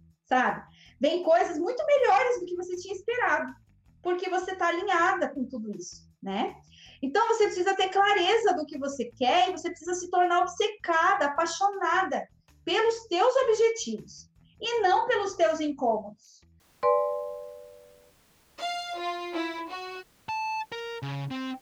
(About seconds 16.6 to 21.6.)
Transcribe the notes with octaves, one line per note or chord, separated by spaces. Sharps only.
B4 D5 G#5 C6
F5
F4
E4
F#4
A5
A#4
C#3
C4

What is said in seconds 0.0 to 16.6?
sabe? Vem coisas muito melhores do que você tinha esperado, porque você está alinhada com tudo isso, né? Então você precisa ter clareza do que você quer e você precisa se tornar obcecada, apaixonada pelos teus objetivos e não pelos teus incômodos.